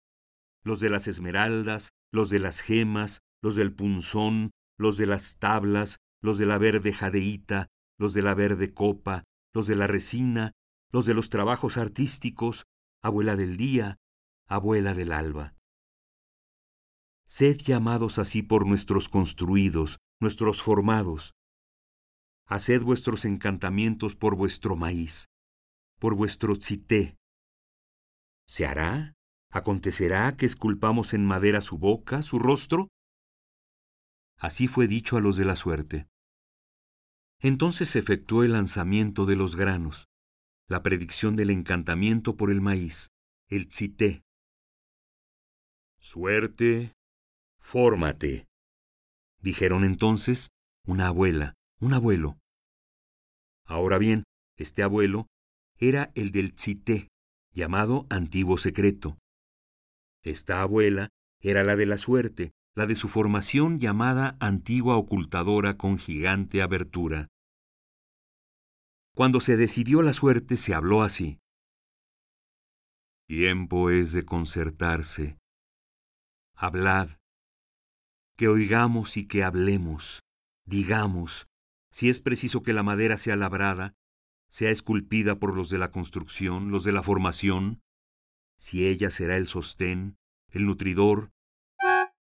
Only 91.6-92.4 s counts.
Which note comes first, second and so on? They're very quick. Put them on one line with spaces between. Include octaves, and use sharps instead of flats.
G5 F#4 G#5